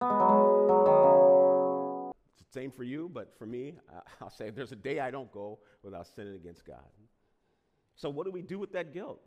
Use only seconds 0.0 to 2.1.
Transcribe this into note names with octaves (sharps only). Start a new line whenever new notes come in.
B3
G#3
F#3
G#3
F#3
D#3
C#3